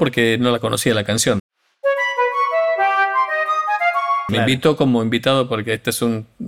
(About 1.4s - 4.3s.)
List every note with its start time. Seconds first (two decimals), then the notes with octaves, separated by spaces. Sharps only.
1.83 C#5
1.97 B5
2.17 B4
2.33 C#6
2.51 E5
2.77 G4
3.13 C6
3.28 D#5
3.46 D#6
3.67 G#5
3.79 F5
3.94 C#6